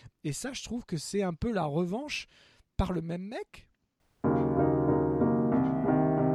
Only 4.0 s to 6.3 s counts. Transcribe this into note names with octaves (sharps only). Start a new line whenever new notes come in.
D#2 C#3 F#3 A#3 D#4
D#2 C#3 F#3 A#3 D#4
D#2 C#3 F#3 A#3 D#4
D#2 C#3 F#3 A#3 D#4
C2 C3 D#3
C2 C3 D#3
C3 D#3